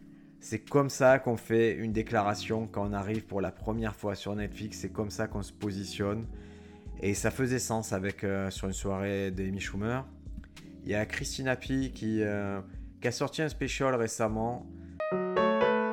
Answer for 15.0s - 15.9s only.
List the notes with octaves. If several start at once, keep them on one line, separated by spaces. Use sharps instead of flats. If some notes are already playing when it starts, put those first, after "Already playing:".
Already playing: D#5
F#3
A3 C#5
A3 B4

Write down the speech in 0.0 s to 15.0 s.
C'est comme ça qu'on fait une déclaration quand on arrive pour la première fois sur Netflix. C'est comme ça qu'on se positionne. Et ça faisait sens avec euh, sur une soirée d'Amy Schumer. Il y a Christina P qui, euh, a sorti un special récemment.